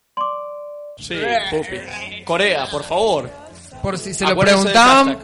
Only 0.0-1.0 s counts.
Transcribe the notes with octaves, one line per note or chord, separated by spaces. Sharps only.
D5 C6 D6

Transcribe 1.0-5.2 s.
Sí, Pupi. Corea, por favor. Por si se lo Acuérdense preguntaban.